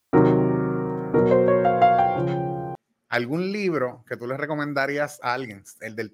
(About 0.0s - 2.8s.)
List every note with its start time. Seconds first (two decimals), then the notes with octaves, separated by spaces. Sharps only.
0.13 C3 D#3 F#3 A#4
1.14 B2 F#3 A#4
1.31 C5
1.48 C#5
1.65 F5
1.82 F5
1.99 G5
2.16 C#3 F3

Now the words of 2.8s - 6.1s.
algún libro que tú le recomendarías a alguien, el del